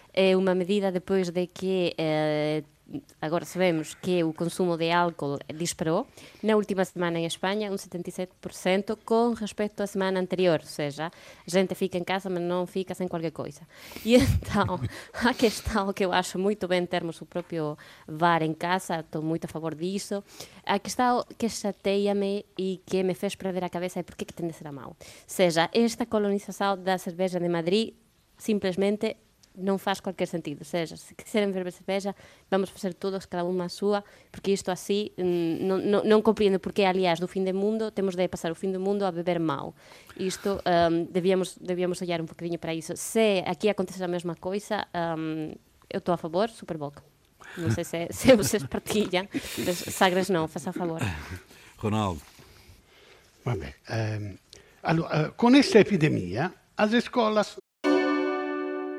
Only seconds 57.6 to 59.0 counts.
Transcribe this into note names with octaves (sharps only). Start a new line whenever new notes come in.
D4 F#4 C5 D5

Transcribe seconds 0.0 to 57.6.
É unha medida depois de que eh, agora sabemos que o consumo de álcool disparou. Na última semana em Espanha, um 77% com respeito à semana anterior, ou seja, a gente fica em casa, mas não fica sem qualquer coisa. E então, a questão que eu acho muito bem termos o próprio VAR em casa, estou muito a favor disso. A questão que chateia-me e que me fez perder a cabeça é por que tem de ser a mal. Ou seja, esta colonização da cerveja de Madrid simplesmente não faz qualquer sentido. Ou seja, se quiserem beber cerveja, vamos fazer todos, cada uma a sua, porque isto assim mm, não, não, não compreendo porque, aliás, do fim do mundo, temos de passar o fim do mundo a beber mal. Isto, um, devíamos, devíamos olhar um bocadinho para isso. Se aqui acontecer a mesma coisa, um, eu estou a favor, super boca. Não sei se, se vocês partilham, mas Sagres não, faça a favor. Ronaldo. Vabbè, ehm, allora, con questa epidemia, le scuole